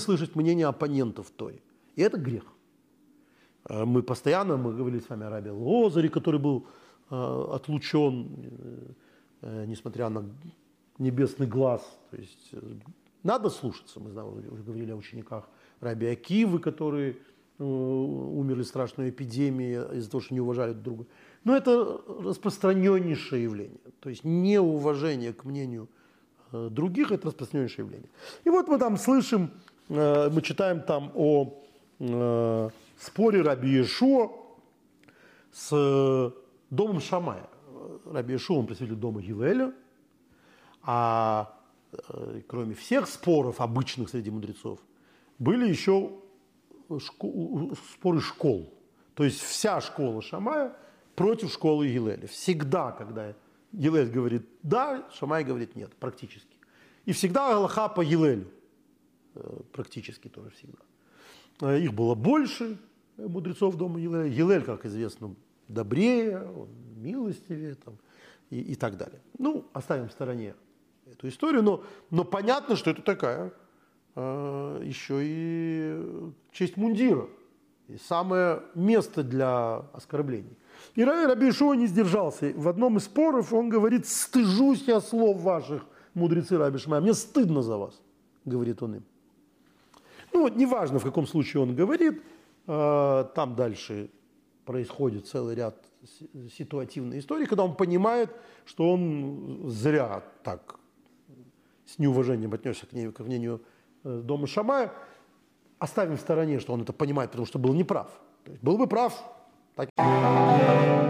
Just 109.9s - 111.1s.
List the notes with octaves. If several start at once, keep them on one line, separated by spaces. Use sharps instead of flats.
C3 E3 G3
E3 G3
G3 B3
E3 G3
D3 B3
C4
G3 B3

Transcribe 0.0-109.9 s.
слышать мнение оппонентов Торе. И это грех. А мы постоянно, мы говорили с вами о Рабе Лозаре, который был отлучен, несмотря на небесный глаз. То есть надо слушаться. Мы знаем, уже говорили о учениках Раби Акивы, которые умерли в страшной эпидемии из-за того, что не уважали друг друга. Но это распространеннейшее явление. То есть неуважение к мнению э, других– это распространеннейшее явление. И вот мы там слышим, э, мы читаем там о э, споре Раби Ешуа с домом Шамая. Раби Ешуа, он представитель дома Гилеля, а кроме всех споров обычных среди мудрецов, были еще школ, споры школ. То есть вся школа Шамая– против школы Гилеля. Всегда, когда Гилель говорит «да», Шамай говорит «нет», практически. И всегда Аллаха по Гилелю, э, практически тоже всегда. Э, их было больше, э, мудрецов дома Гилеля. Гилель, как известно, добрее, он милостивее там, и, и так далее. Ну, оставим в стороне эту историю, но, но понятно, что это такая еще и честь мундира, и самое место для оскорблений. И Раби Ишуа не сдержался. В одном из споров он говорит, стыжусь я слов ваших, мудрецы Раби Шмая, мне стыдно за вас, говорит он им. Ну вот, неважно, в каком случае он говорит, а, там дальше происходит целый ряд ситуативной истории, когда он понимает, что он зря так с неуважением отнесся к, ней, к мнению дома Шамая. Оставим в стороне, что он это понимает, потому что был неправ. Был бы прав, так